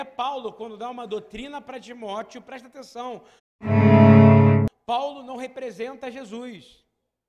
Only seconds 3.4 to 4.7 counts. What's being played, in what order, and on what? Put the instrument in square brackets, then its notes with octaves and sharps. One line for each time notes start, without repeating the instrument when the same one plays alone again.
[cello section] G#2 C#3 A3